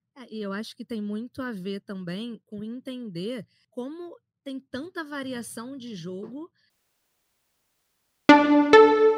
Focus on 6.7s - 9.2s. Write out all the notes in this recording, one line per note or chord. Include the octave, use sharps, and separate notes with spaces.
D4
A4